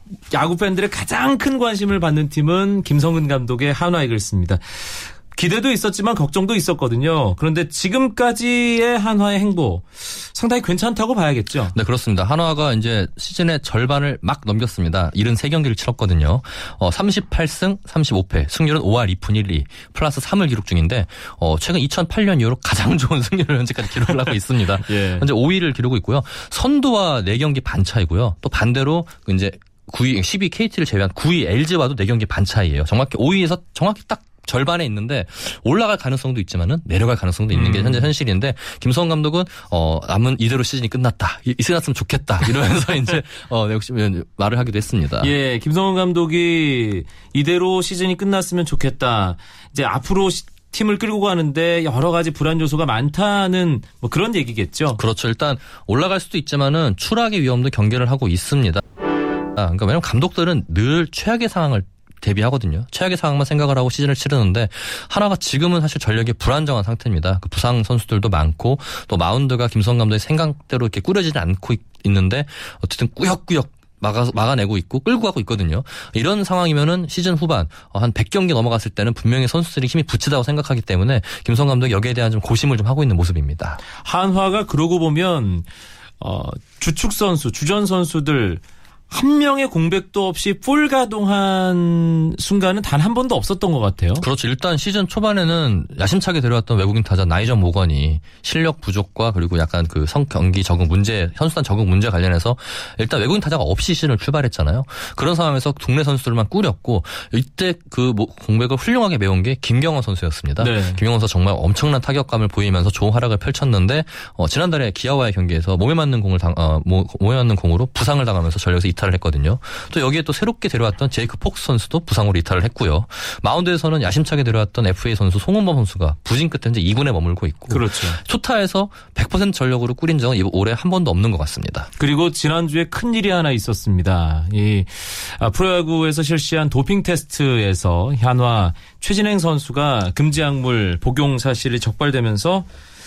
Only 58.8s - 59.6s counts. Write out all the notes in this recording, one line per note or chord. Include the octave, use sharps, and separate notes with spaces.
E3 G3 D4 F#4 A4